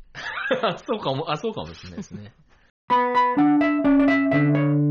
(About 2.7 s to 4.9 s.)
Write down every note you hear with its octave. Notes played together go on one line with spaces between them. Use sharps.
B3 B5
B5
D4 F#5
E5
C#4 D5
D5
E5
D3 E5
C#5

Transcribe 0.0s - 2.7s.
そうかも、あ、そうかもしれないですね。